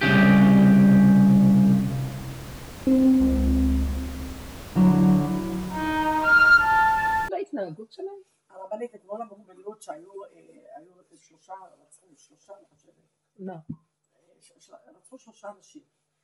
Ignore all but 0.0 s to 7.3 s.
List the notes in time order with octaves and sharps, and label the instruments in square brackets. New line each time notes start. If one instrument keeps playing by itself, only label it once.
[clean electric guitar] C2 G#2 C#3 G4
[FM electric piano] C4
[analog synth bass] C#2
[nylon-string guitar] D3 F#3 E4
[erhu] D#4
F6
A5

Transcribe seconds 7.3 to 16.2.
בהתנהגות שלהם? הרבנית, אתמול אמרו בלוד שהיו אה, שלושה, רצחו שלושה, אני חושבת. מה? ש- רצחו שלושה אנשים.